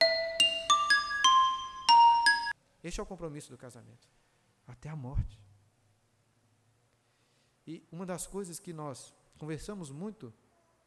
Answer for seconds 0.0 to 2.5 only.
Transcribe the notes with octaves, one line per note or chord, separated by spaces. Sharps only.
E5
F7
D6
G#6
C6
A#5
G#6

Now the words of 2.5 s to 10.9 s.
Este é o compromisso do casamento até a morte. E uma das coisas que nós conversamos muito